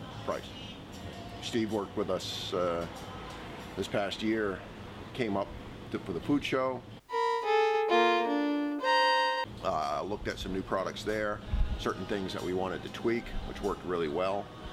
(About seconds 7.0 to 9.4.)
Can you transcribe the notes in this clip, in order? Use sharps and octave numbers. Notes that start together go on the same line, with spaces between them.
A#4 B5
G#4 A4
A#3 F4
D4
C5 A#5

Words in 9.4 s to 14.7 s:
uh, looked at some new products there, certain things that we wanted to tweak, which worked really well.